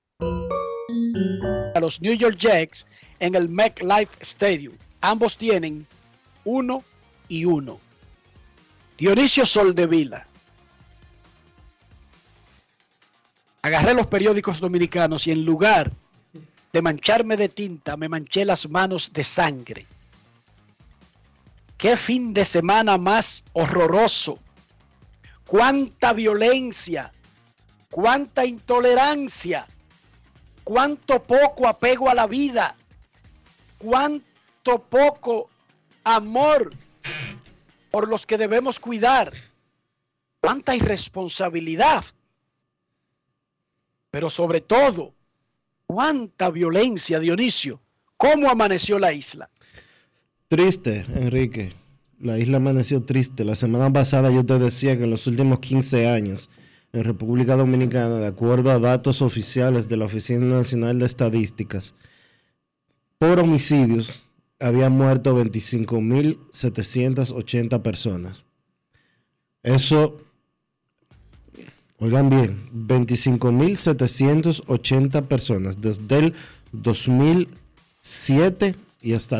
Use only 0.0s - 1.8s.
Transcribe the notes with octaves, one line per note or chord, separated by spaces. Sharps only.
B1 E2 F3 B4
A#4 C#5 C#6 D6
A#3
G#2 F#3 G3
A#1 G#2 F#4 D5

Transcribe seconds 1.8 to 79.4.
a los New York Jets en el MetLife Stadium. Ambos tienen uno y uno. Dionisio Soldevila. Agarré los periódicos dominicanos y en lugar de mancharme de tinta, me manché las manos de sangre. Qué fin de semana más horroroso. Cuánta violencia, cuánta intolerancia, cuánto poco apego a la vida, cuánto poco amor por los que debemos cuidar, cuánta irresponsabilidad, pero sobre todo, cuánta violencia, Dionisio. ¿Cómo amaneció la isla? Triste, Enrique. La isla amaneció triste. La semana pasada yo te decía que en los últimos 15 años, en República Dominicana, de acuerdo a datos oficiales de la Oficina Nacional de Estadísticas, por homicidios habían muerto 25.780 personas. Eso, oigan bien, 25.780 personas desde el 2007 y hasta